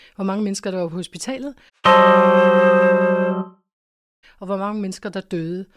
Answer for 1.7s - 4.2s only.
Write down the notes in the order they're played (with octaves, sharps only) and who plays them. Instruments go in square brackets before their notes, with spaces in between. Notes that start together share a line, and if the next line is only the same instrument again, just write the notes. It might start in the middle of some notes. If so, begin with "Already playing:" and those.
[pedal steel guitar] F#3 G3 D#5 [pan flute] C5 [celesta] A5 C6 E6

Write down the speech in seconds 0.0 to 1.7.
hvor mange mennesker, der var på hospitalet,